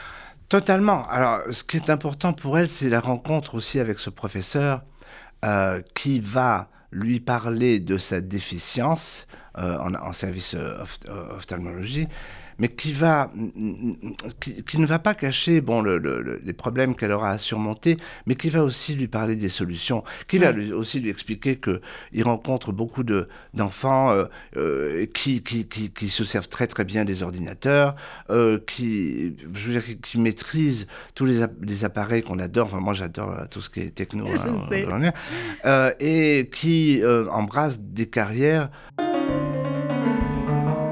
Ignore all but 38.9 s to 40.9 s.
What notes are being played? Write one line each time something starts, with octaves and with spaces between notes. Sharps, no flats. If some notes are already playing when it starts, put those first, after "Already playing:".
Already playing: C#3
D#4 F4
C#4 D#4
D3 C4 D4
C4
C#4
C4 D4
B3 C#4
A#3
A3 B3
D3
C#3
D3
D#3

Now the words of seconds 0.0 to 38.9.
Totalement. Alors, ce qui est important pour elle, c'est la rencontre aussi avec ce professeur euh, qui va lui parler de sa déficience euh, en, service euh, ophtalmologie mais qui, va, qui, ne va pas cacher bon, le, les problèmes qu'elle aura à surmonter, mais qui va aussi lui parler des solutions, qui va lui, aussi lui expliquer qu'il rencontre beaucoup d'enfants euh, euh, qui, qui, qui, se servent très très bien des ordinateurs, euh, qui, je veux dire, qui, maîtrisent tous les, les appareils qu'on adore, enfin moi j'adore tout ce qui est techno, hein, et qui embrassent des carrières